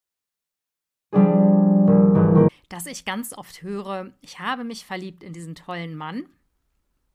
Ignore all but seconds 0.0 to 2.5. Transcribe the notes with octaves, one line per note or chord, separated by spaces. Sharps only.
F3 G3 D4 G#4
D#1
G#1 G#2 E3
D#3 A#3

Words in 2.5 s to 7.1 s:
dass ich ganz oft höre, ich habe mich verliebt in diesen tollen Mann,